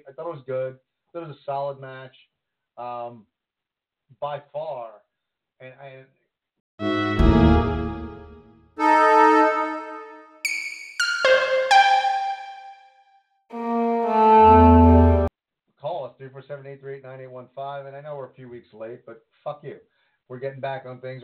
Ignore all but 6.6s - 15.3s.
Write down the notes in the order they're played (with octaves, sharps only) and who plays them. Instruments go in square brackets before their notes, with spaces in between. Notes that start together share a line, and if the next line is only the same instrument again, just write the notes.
[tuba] G#2 [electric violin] F#4 E5
[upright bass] D#2 [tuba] A2 [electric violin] A#3 G#4
[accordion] D#4 A4
[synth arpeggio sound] C#7
F6
C5
G5
[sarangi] A#3
A3
[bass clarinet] E2
[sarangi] G3